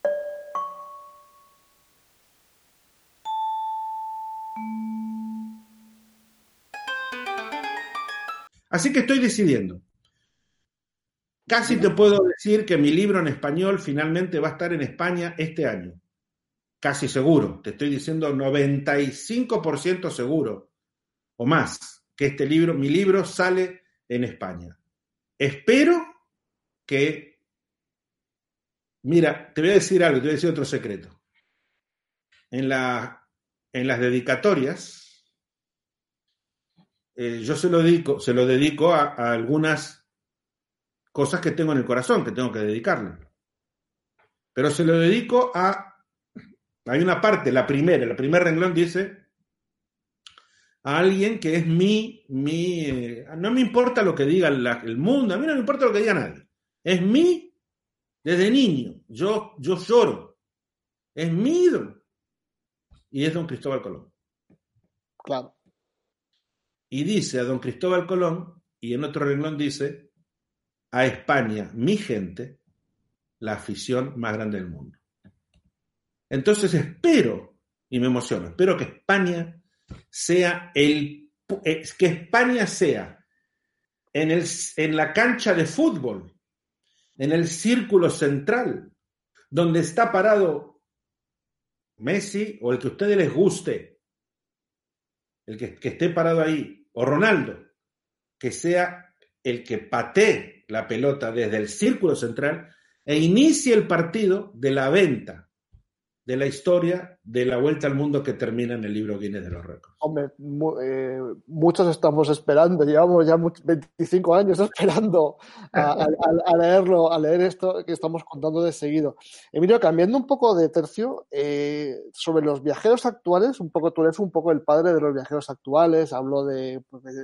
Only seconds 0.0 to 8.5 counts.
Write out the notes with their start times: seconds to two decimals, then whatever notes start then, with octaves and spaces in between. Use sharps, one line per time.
0.05 D5
0.55 C#6
3.25 A5
4.56 A3
6.74 G#5
6.87 C5
7.12 B3
7.26 G4
7.38 A3
7.52 D4
7.63 G#4
7.77 A#5
7.95 D6
8.08 G#5
8.28 E6